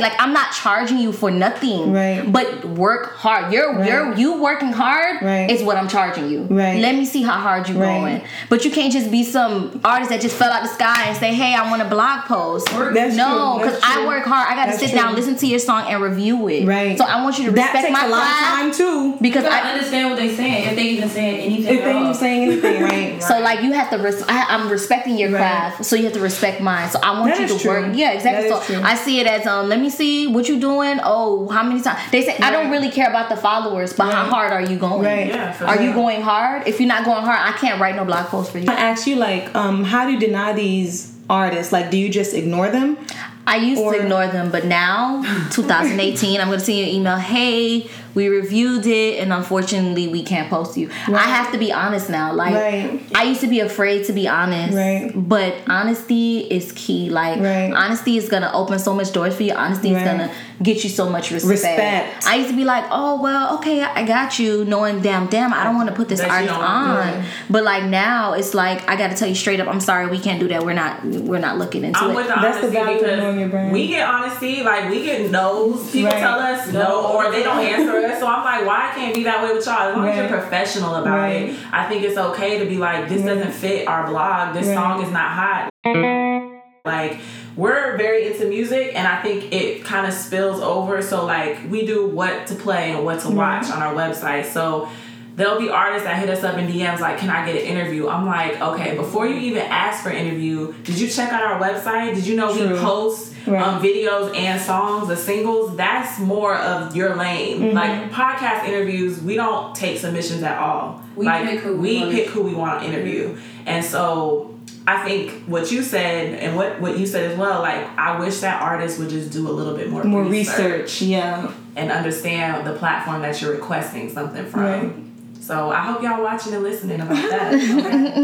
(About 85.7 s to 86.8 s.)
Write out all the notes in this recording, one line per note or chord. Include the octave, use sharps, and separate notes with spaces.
A#3
E3
B3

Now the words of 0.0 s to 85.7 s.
Like I'm not charging you for nothing. Right. But work hard. You're Right. you're you working hard Right. is what I'm charging you. Right. Let me see how hard you Right. going. But you can't just be some artist that just fell out the sky and say, "Hey, I want a blog post." That's no, because I work hard. I got to That's sit true. down, listen to your song, and review it. Right. So I want you to that respect takes my a lot of time too. because I. understand what they're saying if they even saying anything. If at they ain't saying anything, right? So like you have to, res- I, I'm respecting your Right. craft, so you have to respect mine. So I want That you to true. work. Yeah, exactly. That is so. I see it as um, let me see what you doing. Oh, how many times they say I don't really care about the followers, but how hard are you going? Right. Yeah, for Are you going hard? If you're not going hard, I can't write no blog post for you. I ask you like, um, how do you deny these artists? Like, do you just ignore them? I used Or- to ignore them, but now, 2018, I'm gonna send you an email. Hey, we reviewed it, and unfortunately, we can't post you. I have to be honest now. Like, Right. I used to be afraid to be honest, Right. But honesty is key. Like, Right. honesty is gonna open so much doors for you. Honesty is gonna get you so much respect. Respect. I used to be like, oh well, okay, I I got you, knowing damn, damn, I don't want to put this That artist don't wanna do on. it. But like now, it's like I got to tell you straight up, I'm sorry, we can't do that. We're not, we're not looking into I'm it. with the That's the value of knowing your brand. we get honesty, like we get no's. People Right. tell us no, or they don't answer us. So I'm like, why I can't be that way with y'all? As long as you're professional about Right. it, I think it's okay to be like, this doesn't fit our blog. This Right. song is not hot.